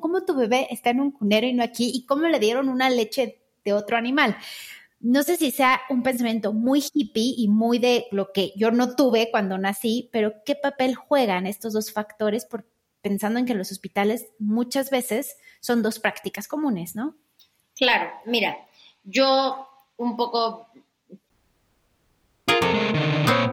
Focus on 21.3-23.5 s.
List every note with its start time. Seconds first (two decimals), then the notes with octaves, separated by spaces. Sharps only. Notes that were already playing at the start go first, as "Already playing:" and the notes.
22.48 F4 G#4 A#4
22.62 F2 C3 A4
22.74 G#3 A3
22.94 D3 D#3
23.27 A#2 B3 C4 C#5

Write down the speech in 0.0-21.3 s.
¿Cómo tu bebé está en un cunero y no aquí? ¿Y cómo le dieron una leche de otro animal? no sé si sea un pensamiento muy hippie y muy de lo que yo no tuve cuando nací, pero ¿qué papel juegan estos dos factores? Por, pensando en que los hospitales muchas veces son dos prácticas comunes, ¿no? Claro, mira, yo un poco,